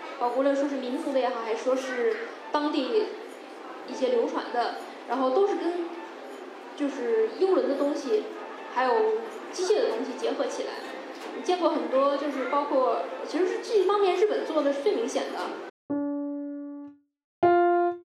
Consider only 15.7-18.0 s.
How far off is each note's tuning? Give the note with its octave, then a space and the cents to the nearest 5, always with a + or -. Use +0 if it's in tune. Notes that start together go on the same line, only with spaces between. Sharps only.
D4 -40
F4 +0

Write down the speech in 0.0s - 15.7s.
呃，无论说是民族的也好，还是说是当地一些流传的，然后都是跟就是英伦的东西，还有机械的东西结合起来。你见过很多，就是包括，其实是这一方面日本做的是最明显的。